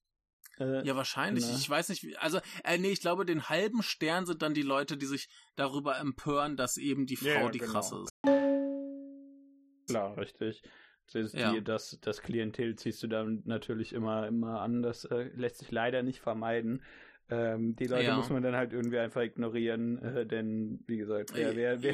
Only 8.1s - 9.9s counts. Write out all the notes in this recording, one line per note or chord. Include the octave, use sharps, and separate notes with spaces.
C#4 C#5